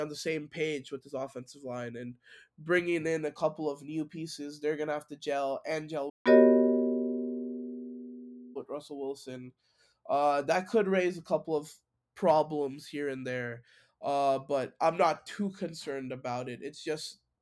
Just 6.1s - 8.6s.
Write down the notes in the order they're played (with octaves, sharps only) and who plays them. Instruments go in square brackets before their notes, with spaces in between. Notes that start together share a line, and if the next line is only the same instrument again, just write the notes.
[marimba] B3 F#4 G4 A#4 C#5 D#5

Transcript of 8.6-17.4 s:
with Russell Wilson. Uh, that could raise a couple of problems here and there. Uh, but I'm not too concerned about it. It's just